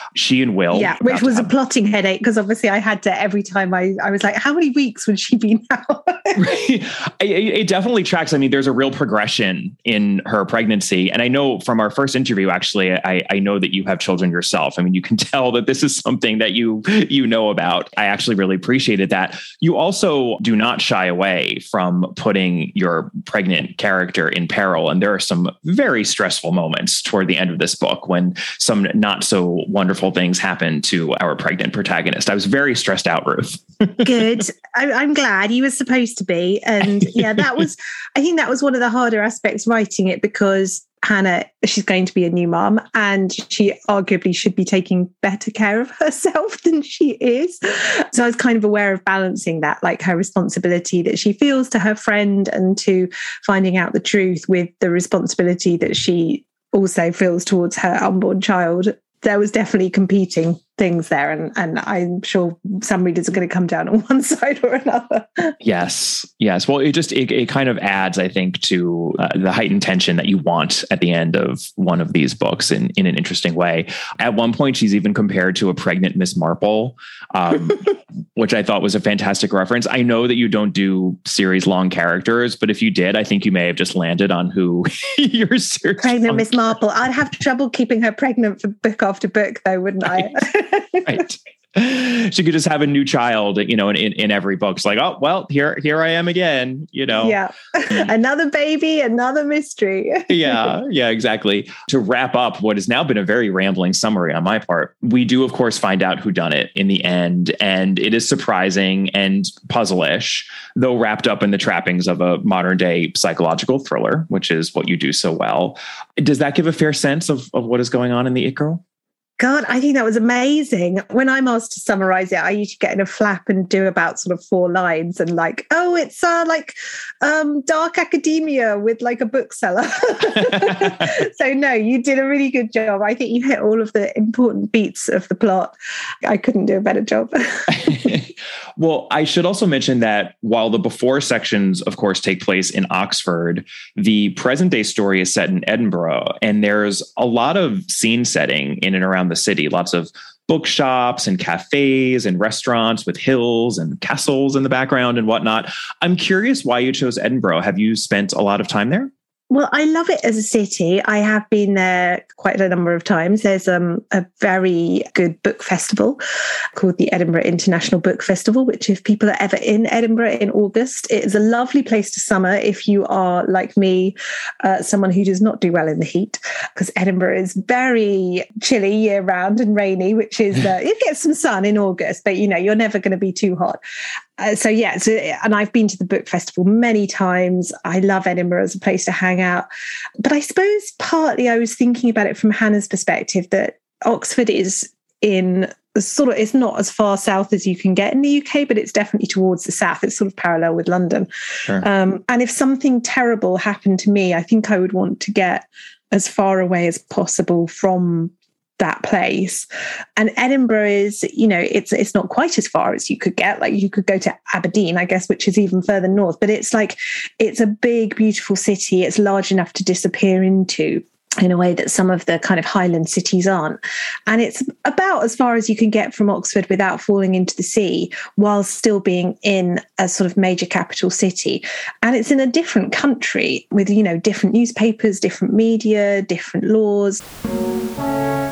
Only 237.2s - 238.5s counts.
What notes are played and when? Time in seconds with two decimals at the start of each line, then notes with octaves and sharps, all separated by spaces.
237.44 F#3 A3 A#3
237.98 C#3 C#4 A4 C#5 E5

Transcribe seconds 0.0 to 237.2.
She and Will. Yeah, which was have- a plotting headache because obviously I had to, every time I, I was like, how many many weeks would she be now? it, it, definitely tracks. I mean, there's a real progression in her pregnancy. And I know from our first interview, actually, I, I know that you have children yourself. I mean, you can tell that this is something that you you know about. I actually really appreciated that. You also do not shy away from putting your pregnant character in peril. And there are some very stressful moments toward the end of this book when some not so wonderful things happen to our pregnant protagonist. I was very stressed out, Ruth. Good. I, I'm glad you were supposed to be. And yeah, that was, I think that was one of the harder aspects writing it because Hannah, she's going to be a new mom and she arguably should be taking better care of herself than she is. So I was kind of aware of balancing that, like her responsibility that she feels to her friend and to finding out the truth with the responsibility that she also feels towards her unborn child. There was definitely competing things there and and i'm sure some readers are going to come down on one side or another. Yes yes. Well it just it, it kind of adds i think to uh, the heightened tension that you want at the end of one of these books in in an interesting way. At one point she's even compared to a pregnant miss marple um, which i thought was a fantastic reference. I know that you don't do series long characters but if you did i think you may have just landed on who your series pregnant miss marple. I'd have trouble keeping her pregnant for book after book though wouldn't i right. She could just have a new child, you know, in, in, in every book. It's like, oh, well, here, here I am again, you know. Yeah. Mm. another baby, another mystery. yeah. Yeah, exactly. To wrap up what has now been a very rambling summary on my part, we do, of course, find out who done it in the end. And it is surprising and puzzle-ish, though wrapped up in the trappings of a modern day psychological thriller, which is what you do so well. Does that give a fair sense of, of what is going on in the It Girl? God, I think that was amazing. When I'm asked to summarize it, I usually get in a flap and do about sort of four lines and like, oh, it's uh, like um, dark academia with like a bookseller. so no, you did a really good job. I think you hit all of the important beats of the plot. I couldn't do a better job. well, I should also mention that while the before sections, of course, take place in Oxford, the present day story is set in Edinburgh, and there's a lot of scene setting in and around the city, lots of bookshops and cafes and restaurants with hills and castles in the background and whatnot. I'm curious why you chose Edinburgh. Have you spent a lot of time there? Well, I love it as a city. I have been there quite a number of times. There's um, a very good book festival called the Edinburgh International Book Festival, which, if people are ever in Edinburgh in August, it is a lovely place to summer if you are, like me, uh, someone who does not do well in the heat, because Edinburgh is very chilly year round and rainy, which is, uh, it gets some sun in August, but you know, you're never going to be too hot. Uh, so yeah, so and I've been to the book festival many times. I love Edinburgh as a place to hang out, but I suppose partly I was thinking about it from Hannah's perspective that Oxford is in sort of it's not as far south as you can get in the UK, but it's definitely towards the south. It's sort of parallel with London. Sure. Um, and if something terrible happened to me, I think I would want to get as far away as possible from that place. And Edinburgh is, you know, it's it's not quite as far as you could get. Like you could go to Aberdeen, I guess, which is even further north. But it's like it's a big, beautiful city. It's large enough to disappear into in a way that some of the kind of highland cities aren't. And it's about as far as you can get from Oxford without falling into the sea while still being in a sort of major capital city. And it's in a different country with, you know, different newspapers, different media, different laws,